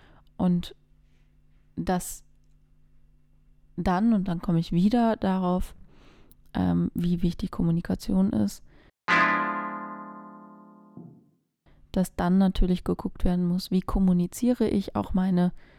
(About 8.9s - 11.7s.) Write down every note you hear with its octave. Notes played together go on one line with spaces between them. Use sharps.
F3 G#3 B3 D4 E4 F4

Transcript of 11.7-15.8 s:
dass dann natürlich geguckt werden muss, wie kommuniziere ich auch meine